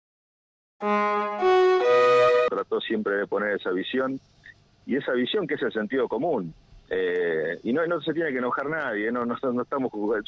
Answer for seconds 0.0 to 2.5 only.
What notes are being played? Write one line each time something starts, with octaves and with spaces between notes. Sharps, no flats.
G#3
F#4
B4 D#5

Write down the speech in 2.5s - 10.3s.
trató siempre de poner esa visión, y esa visión que es el sentido común, eh, y no, no se tiene que enojar nadie, no, no, estamos jugando,